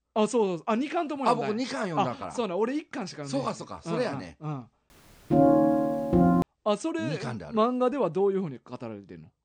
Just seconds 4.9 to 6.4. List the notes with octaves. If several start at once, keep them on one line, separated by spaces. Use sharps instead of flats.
D#3 A#3 C#4 F4
F3 C4 F4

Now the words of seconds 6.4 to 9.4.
あ、それ、二巻である漫画ではどういうふうに語られてんの？